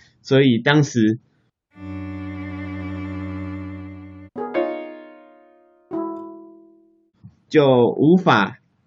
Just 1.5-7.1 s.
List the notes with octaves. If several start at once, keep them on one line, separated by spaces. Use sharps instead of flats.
F#2 D4
B3 G#4 A#4
D#4 F4 C#5
G#3 E4 F#4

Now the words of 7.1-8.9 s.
就无法，